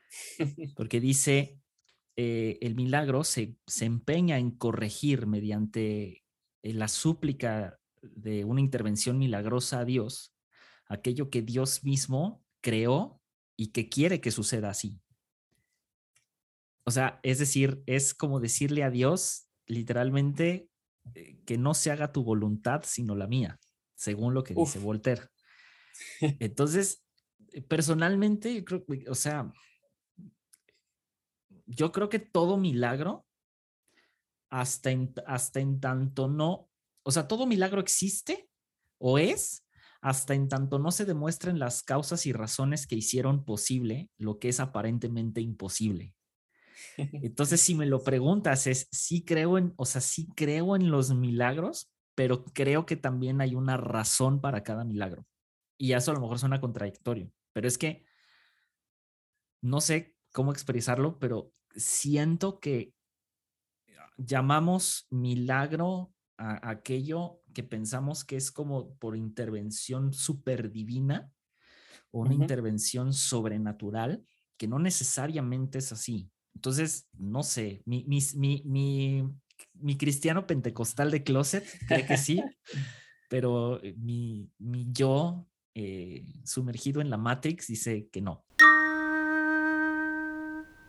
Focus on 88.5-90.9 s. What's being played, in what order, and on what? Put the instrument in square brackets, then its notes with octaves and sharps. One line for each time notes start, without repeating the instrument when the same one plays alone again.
[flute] D#4 [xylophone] D6 E6 A#6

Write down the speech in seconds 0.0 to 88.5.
porque dice, eh, el milagro se, se empeña en corregir mediante eh, la súplica de una intervención milagrosa a Dios, aquello que Dios mismo creó y que quiere que suceda así. O sea, es decir, es como decirle a Dios literalmente eh, que no se haga tu voluntad sino la mía, según lo que Uf. dice Voltaire. Entonces, personalmente, yo creo, que, o sea, yo creo que todo milagro, hasta en, hasta en tanto no, o sea, todo milagro existe o es, hasta en tanto no se demuestren las causas y razones que hicieron posible lo que es aparentemente imposible. Entonces, si me lo preguntas, es sí creo en, o sea, sí creo en los milagros, pero creo que también hay una razón para cada milagro. Y eso a lo mejor suena contradictorio, pero es que no sé cómo expresarlo, pero siento que llamamos milagro a aquello que pensamos que es como por intervención super divina o una intervención sobrenatural, que no necesariamente es así. Entonces, no sé, mi, mi, mi, mi, mi cristiano pentecostal de closet cree que sí, pero mi, mi yo eh, sumergido en la Matrix dice que no.